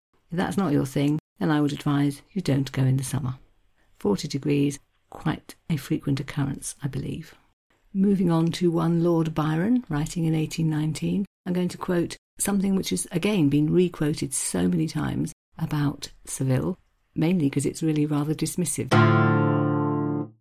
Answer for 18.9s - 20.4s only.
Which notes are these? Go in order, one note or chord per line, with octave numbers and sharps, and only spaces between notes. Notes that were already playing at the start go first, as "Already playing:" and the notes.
A2 D3 F3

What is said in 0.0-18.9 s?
if that's not your thing, then I would advise you don't go in the summer. 40 degrees, quite a frequent occurrence, I believe. Moving on to one Lord Byron, writing in 1819, I'm going to quote something which has again been re-quoted so many times about Seville, mainly because it's really rather dismissive.